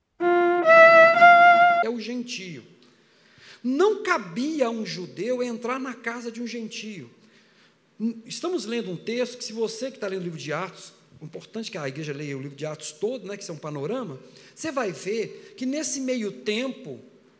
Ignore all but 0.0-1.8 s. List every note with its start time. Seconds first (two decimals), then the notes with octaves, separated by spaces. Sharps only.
0.22 F4
0.65 E5
1.17 F5